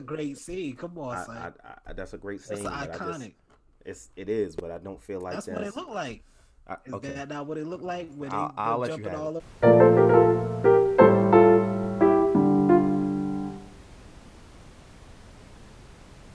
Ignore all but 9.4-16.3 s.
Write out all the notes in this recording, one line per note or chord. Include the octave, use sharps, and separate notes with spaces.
A#2 F3 A3 A#4 D5
A4 C5
G4 A#4
A#4
F4 A4
G4 A#4
A2 G3 A4 C5
F4 A4
E4 G4
D3 G3
F4